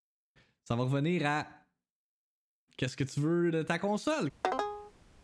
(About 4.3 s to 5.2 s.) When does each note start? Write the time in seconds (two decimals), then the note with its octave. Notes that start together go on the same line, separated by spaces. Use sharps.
4.45 F#3
4.52 C4
4.59 G#4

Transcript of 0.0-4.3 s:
ça va revenir à. Qu'est-ce que tu veux de ta console?